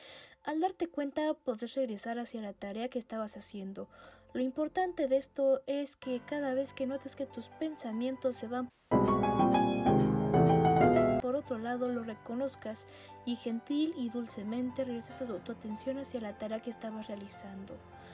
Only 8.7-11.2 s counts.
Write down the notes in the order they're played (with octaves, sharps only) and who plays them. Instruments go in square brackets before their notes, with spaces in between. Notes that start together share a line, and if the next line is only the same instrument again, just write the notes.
[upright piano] C2 B2 G#3 C4 B5
C#6
G#5
A#2 G3 C4 G5
G#5
C#2 C3 D#3 G#3 G5
E2 C3 E3 A3 F#5
G5
F#5
F#5
C#2 B2 G#3 B3 F5
E5